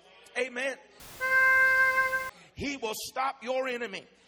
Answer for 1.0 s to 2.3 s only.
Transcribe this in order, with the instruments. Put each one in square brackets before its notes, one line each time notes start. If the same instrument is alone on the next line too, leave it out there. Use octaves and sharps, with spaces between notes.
[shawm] C5